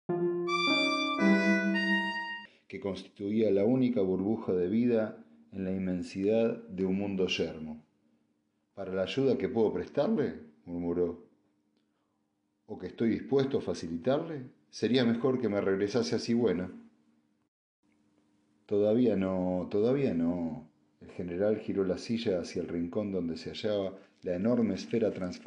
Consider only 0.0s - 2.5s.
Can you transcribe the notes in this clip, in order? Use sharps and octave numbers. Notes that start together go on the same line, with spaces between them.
F3 F4
D6
C#4 D#4
G3 G#3 E4 B4
A#5